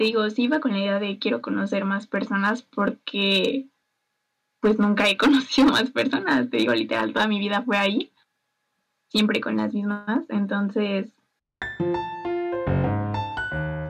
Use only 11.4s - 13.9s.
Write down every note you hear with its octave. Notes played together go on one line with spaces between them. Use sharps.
A6
F3
A5
F4
C5
F#1
G#2
A5
F#6
D#2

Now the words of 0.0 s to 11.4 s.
te digo, sí iba con la idea de quiero conocer más personas porque pues nunca he conocido más personas, te digo, literal, toda mi vida fue ahí, siempre con las mismas, entonces